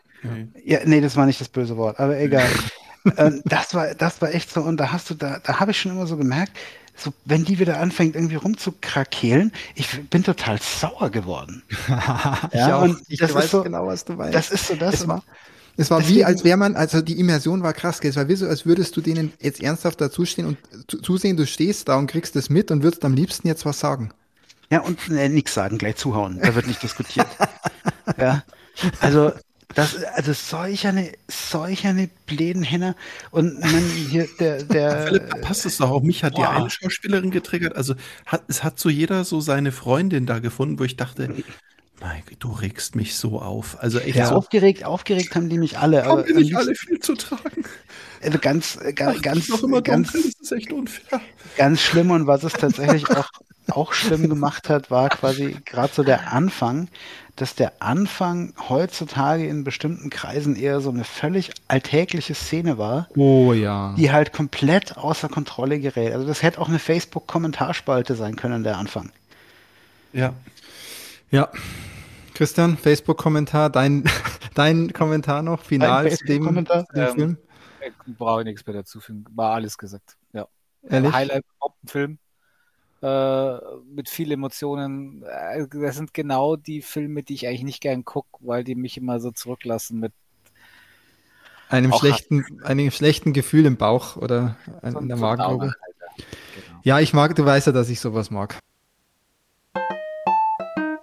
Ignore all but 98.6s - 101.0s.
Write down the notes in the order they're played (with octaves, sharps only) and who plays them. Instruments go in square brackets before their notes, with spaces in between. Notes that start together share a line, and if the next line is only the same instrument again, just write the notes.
[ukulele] C5 A5
D#5
A5
E5
D#4